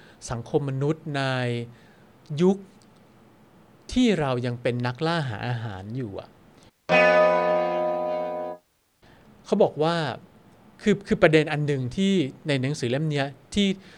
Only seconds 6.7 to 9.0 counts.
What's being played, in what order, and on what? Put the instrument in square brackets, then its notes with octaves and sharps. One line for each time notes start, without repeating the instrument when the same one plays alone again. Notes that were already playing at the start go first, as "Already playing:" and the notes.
[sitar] F2 B3